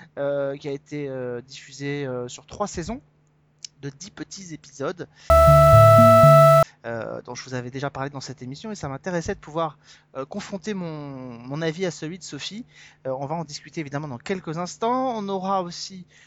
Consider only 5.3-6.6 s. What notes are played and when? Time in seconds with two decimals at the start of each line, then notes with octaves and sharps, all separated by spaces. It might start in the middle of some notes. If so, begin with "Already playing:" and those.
Already playing: D2 E5
5.47 D3
5.73 A2
5.98 A#3
6.23 D3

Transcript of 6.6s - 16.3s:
euh, dont je vous avais déjà parlé dans cette émission et ça m'intéressait de pouvoir euh, confronter mon, avis à celui de Sophie. Euh, on va en discuter évidemment dans quelques instants. On aura aussi